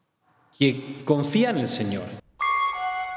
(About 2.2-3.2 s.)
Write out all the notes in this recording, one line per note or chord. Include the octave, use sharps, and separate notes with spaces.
C#6 D6 C7
F#5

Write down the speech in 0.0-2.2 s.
que confía en el Señor,